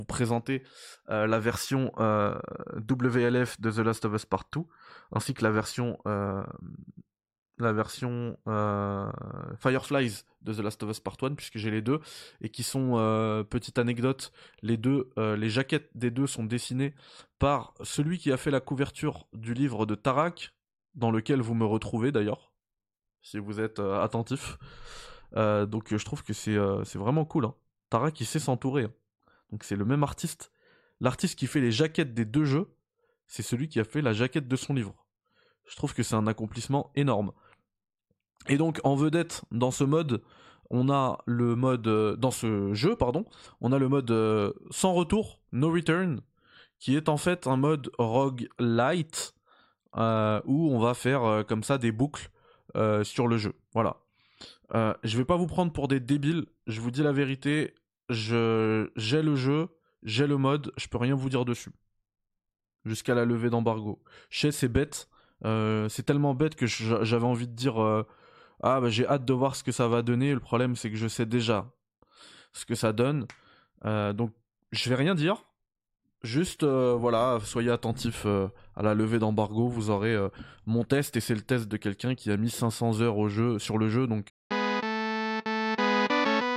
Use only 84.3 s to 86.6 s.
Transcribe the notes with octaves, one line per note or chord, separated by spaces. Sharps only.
G#3 B3
A3
A3
G#3 B3
B3 D4
A3 C#4
B3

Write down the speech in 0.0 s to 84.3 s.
vous présenter euh, la version euh, WLF de The Last of Us Part 2 ainsi que la version la version Fireflies de The Last of Us Part 1 puisque j'ai les deux et qui sont petite anecdote les deux les jaquettes des deux sont dessinées par celui qui a fait la couverture du livre de Tarak dans lequel vous me retrouvez d'ailleurs si vous êtes euh, attentif Euh, donc je trouve que c'est euh, c'est vraiment cool hein. Tarak il sait s'entourer hein. donc c'est le même artiste l'artiste qui fait les jaquettes des deux jeux c'est celui qui a fait la jaquette de son livre je trouve que c'est un accomplissement énorme. Et donc en vedette dans ce mode, on a le mode dans ce jeu pardon, on a le mode sans retour, no return, qui est en fait un mode rogue light euh, où on va faire comme ça des boucles euh, sur le jeu. Voilà. Euh, je vais pas vous prendre pour des débiles. Je vous dis la vérité. Je j'ai le jeu, j'ai le mode, je peux rien vous dire dessus. Jusqu'à la levée d'embargo. Sais c'est bête. Euh, c'est tellement bête que j'avais envie de dire euh, ah bah j'ai hâte de voir ce que ça va donner. Le problème c'est que je sais déjà ce que ça donne. Euh, donc je vais rien dire. Juste euh, voilà, soyez attentifs euh, à la levée d'embargo. Vous aurez euh, mon test et c'est le test de quelqu'un qui a mis 500 heures au jeu sur le jeu. Donc